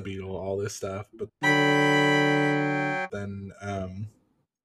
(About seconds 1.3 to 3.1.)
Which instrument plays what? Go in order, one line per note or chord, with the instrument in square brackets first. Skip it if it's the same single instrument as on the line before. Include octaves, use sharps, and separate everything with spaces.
[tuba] D3 [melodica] F#3 G5 [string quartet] B5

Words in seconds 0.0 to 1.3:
beetle, all this stuff, but